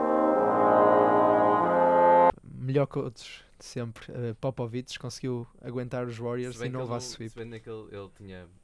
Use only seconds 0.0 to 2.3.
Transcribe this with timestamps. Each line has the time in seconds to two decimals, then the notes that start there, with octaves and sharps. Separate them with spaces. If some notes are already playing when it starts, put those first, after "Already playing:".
Already playing: D#2 D#3 C4
0.33 A#1 G#2 G#3
1.57 F2 F3 G#3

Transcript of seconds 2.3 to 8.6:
Melhor que outros de sempre. Uh, Popovich conseguiu aguentar os Warriors se bem e não levar sweep. se bem naquele ele tinha,